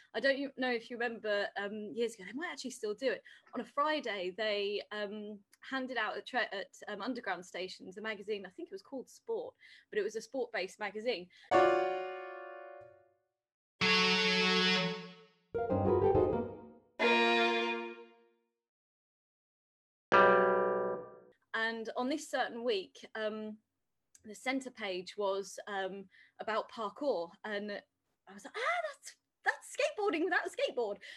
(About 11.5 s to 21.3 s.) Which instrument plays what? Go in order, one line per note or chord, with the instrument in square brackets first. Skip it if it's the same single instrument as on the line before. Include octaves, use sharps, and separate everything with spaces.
[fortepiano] F4 F#4 C#5 D5 F#5
[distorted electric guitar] F#3 C#5 [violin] A4 C#6
[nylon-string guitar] A#4 F5
G2 C#4 D#4 C5 G5
F4 F#4 G#4 A#4 B4
G4 A4 G5
D#4 F4 F#4 G#4 A4 C5
A#3 B3
[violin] A#3 F4
[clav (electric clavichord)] B1 G3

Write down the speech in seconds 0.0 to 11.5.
I don't know if you remember um, years ago. They might actually still do it on a Friday. They um, handed out at, tra- at um, underground stations a magazine. I think it was called Sport, but it was a sport-based magazine.